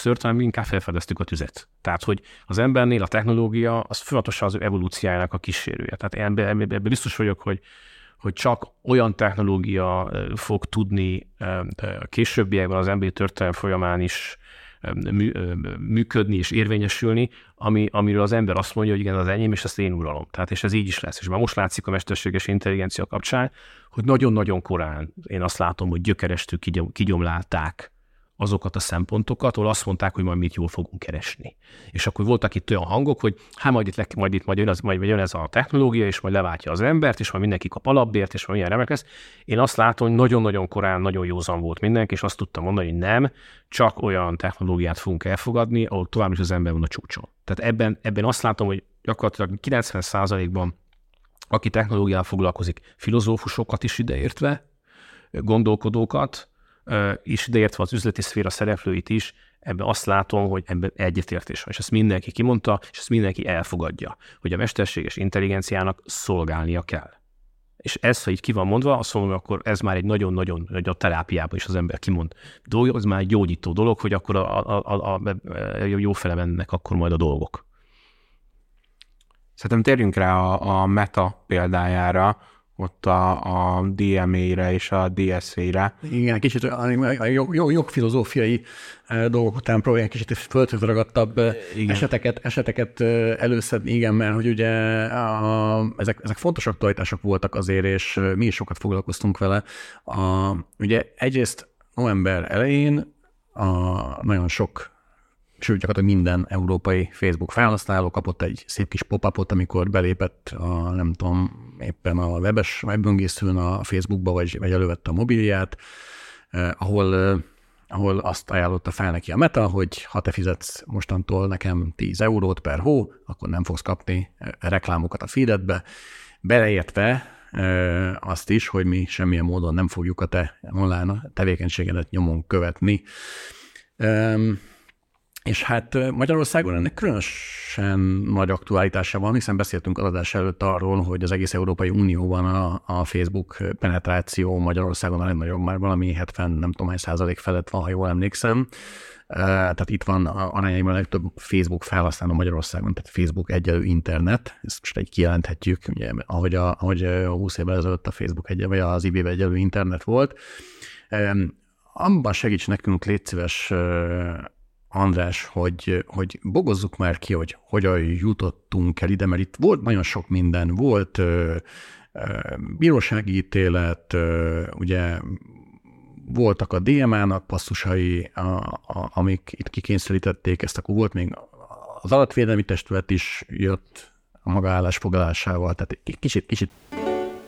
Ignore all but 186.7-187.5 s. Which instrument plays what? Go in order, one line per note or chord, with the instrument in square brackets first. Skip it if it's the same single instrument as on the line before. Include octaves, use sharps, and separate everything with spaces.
[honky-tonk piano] D4
A3
C#4
F#4